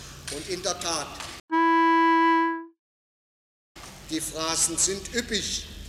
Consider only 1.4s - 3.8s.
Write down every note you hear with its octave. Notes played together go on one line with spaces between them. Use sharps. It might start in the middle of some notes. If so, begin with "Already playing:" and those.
E4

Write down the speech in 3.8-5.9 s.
die Phrasen sind üppig,